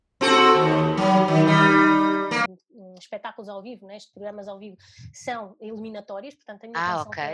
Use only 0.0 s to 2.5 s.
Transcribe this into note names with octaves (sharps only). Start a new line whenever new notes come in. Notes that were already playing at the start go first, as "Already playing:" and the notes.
C4 F#4 A4
D#2
F#3
D#3
G3 D#4
A#3